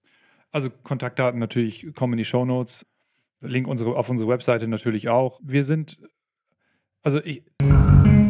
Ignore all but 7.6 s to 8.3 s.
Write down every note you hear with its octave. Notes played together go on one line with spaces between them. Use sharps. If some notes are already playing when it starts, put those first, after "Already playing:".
Already playing: C#3 A#3
F#1
F#1
G#3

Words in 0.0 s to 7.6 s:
Also Kontaktdaten natürlich kommen in die Shownotes. Link unsere, auf unsere Webseite natürlich auch. Wir sind, also ich,